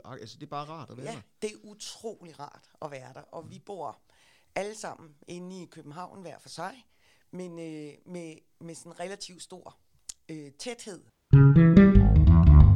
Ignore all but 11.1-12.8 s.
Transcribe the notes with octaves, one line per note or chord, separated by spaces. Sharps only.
C#3
E3
G3
G#1
D#2
E2
D2
G1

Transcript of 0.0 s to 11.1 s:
Altså, det er bare rart at være ja, der. det er utrolig rart at være der. Og mm. vi bor alle sammen inde i København hver for sig, men øh, med, med sådan relativt stor øh, tæthed.